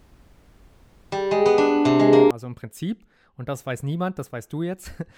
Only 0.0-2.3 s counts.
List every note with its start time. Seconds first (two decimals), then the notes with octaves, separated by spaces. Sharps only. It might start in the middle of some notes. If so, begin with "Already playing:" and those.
1.12 G3
1.31 G#3
1.46 B3
1.58 D4
1.85 C3
1.99 G#3
2.13 A#3